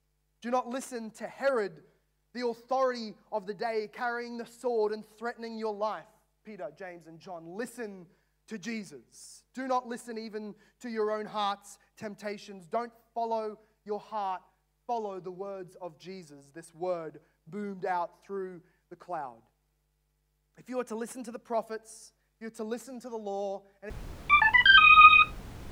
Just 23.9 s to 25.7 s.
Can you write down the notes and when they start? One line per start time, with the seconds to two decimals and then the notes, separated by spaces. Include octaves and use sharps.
24.30 D6
24.42 A5
24.54 B5
24.66 G6
24.78 D#6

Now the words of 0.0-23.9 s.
Do not listen to Herod, the authority of the day, carrying the sword and threatening your life. Peter, James, and John, listen to Jesus. Do not listen even to your own heart's temptations. Don't follow your heart, follow the words of Jesus. This word boomed out through the cloud. If you are to listen to the prophets, you're to listen to the law, and